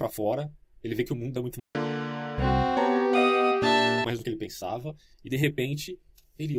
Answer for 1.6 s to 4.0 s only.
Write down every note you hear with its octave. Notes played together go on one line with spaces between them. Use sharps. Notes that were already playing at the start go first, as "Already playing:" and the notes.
D3 A#3 F4
C2 C4 F#4
B3 G4 C#5 A5 A#5
D#5 F5 F#5 D#6
A#2 D4 E5 A5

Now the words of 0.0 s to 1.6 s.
para fora, ele vê que o mundo é muito